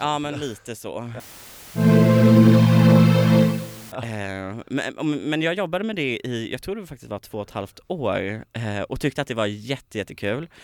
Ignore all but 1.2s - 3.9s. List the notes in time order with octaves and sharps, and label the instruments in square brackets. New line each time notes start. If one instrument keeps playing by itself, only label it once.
[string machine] A#2 E3 A3 C5